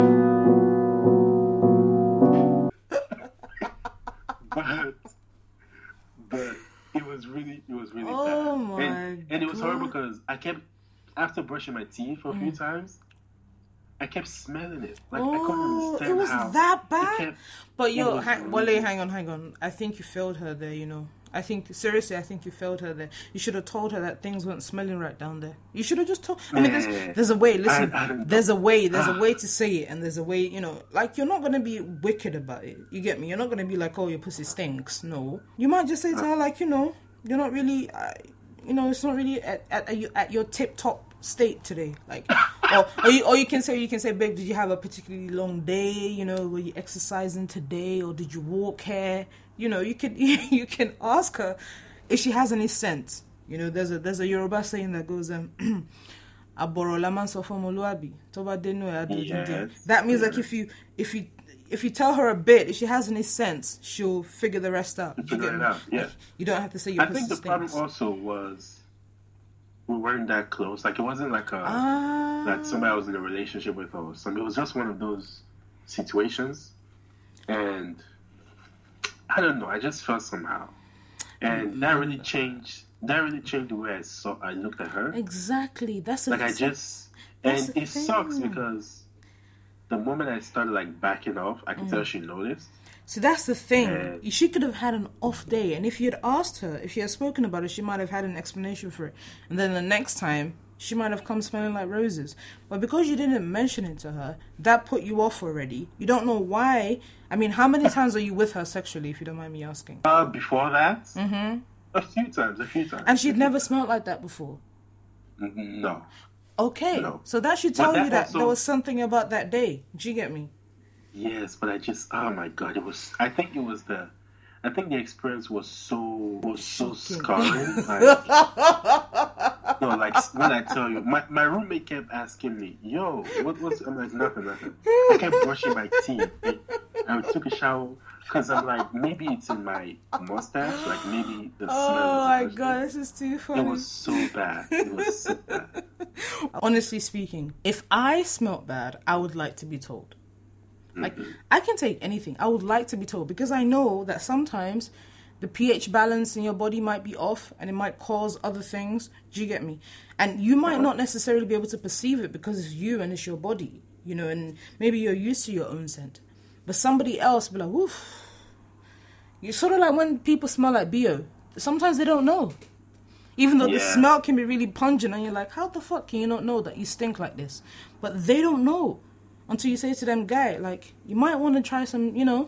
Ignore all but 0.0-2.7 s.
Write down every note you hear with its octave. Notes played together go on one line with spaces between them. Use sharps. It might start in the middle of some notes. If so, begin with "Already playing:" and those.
Already playing: A#2 F#3 B3
A#2 F#3 B3
A#2 F#3 B3
A#2 F#3 B3
C#3 F#3 B3 D4 F#4